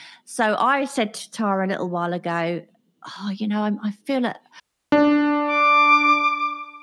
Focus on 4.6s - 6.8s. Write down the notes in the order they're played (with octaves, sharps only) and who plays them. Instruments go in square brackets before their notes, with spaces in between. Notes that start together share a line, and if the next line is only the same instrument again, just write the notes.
[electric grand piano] D4
[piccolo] D6